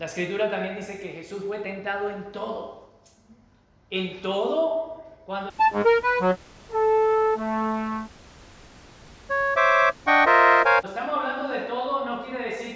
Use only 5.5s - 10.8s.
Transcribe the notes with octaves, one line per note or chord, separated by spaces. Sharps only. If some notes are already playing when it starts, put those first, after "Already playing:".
A5
G#2
A#4
B4
F#3
A4
A3
C#5
C5 C#5 E5 D6
D4 D#5 F#5 G5 C#6
F4 A#4 C5 D#5 E5
A#4 C5 C#5 F5 G#5